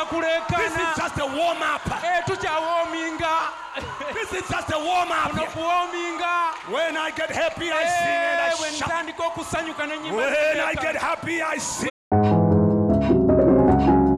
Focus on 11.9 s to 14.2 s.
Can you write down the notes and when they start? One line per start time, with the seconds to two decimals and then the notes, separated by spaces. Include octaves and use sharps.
12.12 G#2 F#5
12.31 E3
12.51 G#2
12.70 E3
12.89 C#2 E5
13.09 C3 F#3
13.28 C#2 D#5
13.39 C#5
13.47 F#3 C5
13.51 C3
13.58 G#5
13.67 C#2 F#5
13.86 C#3 F#3 G#5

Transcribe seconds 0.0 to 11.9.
This kuleekaana is eh, just a warm up. ee tukyawoominga This is just a warm up. When I get happy, I sing and I shout. ntandika okusanyuka ne nyimba When I get happy, I sing